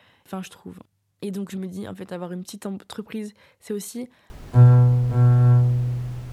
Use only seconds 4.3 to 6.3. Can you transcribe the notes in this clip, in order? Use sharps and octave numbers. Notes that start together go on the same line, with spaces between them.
B2
B2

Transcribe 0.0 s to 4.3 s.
Enfin, je trouve. Et donc je me dis, en fait, avoir une petite entreprise, c'est aussi